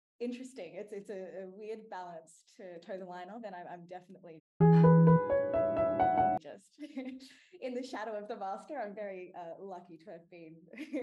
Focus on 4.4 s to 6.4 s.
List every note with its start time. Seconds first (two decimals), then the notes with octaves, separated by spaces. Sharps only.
4.60 E3 G#4
4.84 B4
5.07 B4
5.30 C#5
5.54 E5
5.77 E5
6.00 F#5
6.17 F#5